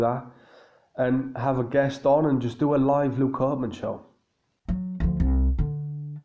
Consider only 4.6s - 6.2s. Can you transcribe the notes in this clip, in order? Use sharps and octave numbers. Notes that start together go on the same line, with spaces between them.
F#3
D2 F3
C2
D3 D4